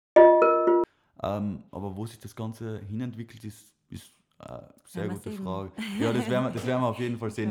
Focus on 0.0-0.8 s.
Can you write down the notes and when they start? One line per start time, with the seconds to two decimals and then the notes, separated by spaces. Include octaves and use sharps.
0.16 F4 D#5
0.42 A#4
0.67 F4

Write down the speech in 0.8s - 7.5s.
Ähm, aber wo sich das Ganze hinentwickelt, ist, ist eine sehr gute sehen. Frage. Ja, das werden wir, das werden wir auf jeden Fall sehen.